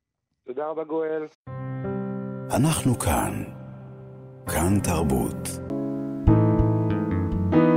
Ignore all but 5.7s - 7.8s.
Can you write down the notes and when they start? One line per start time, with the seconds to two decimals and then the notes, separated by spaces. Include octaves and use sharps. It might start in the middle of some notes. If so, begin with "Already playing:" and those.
Already playing: C#3 G#3 C#4 E4
6.27 A2 E3 A3 D#4
6.59 A2
6.90 G#2
7.11 F#2
7.32 F#2
7.52 E3 B3 D#4